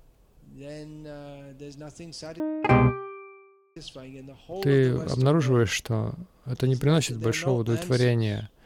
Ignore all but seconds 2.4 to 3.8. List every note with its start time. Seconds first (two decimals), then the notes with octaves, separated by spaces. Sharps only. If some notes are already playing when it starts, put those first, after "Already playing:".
Already playing: D#4
2.64 G#4
2.69 C2 B2 G#3 G4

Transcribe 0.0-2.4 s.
uh,